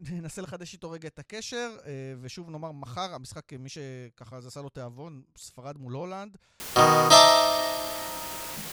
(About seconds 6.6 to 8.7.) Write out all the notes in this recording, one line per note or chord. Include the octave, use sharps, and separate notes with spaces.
B2 D#3
D#4 C5 E5 A5 A#5 D6